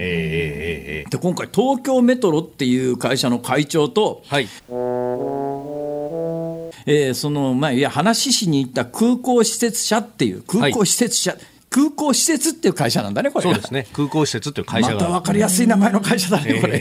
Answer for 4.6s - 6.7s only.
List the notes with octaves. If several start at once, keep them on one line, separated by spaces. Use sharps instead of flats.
B2
C#3
D3
E3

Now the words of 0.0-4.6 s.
えで今回、東京メトロっていう会社の会長と、はい。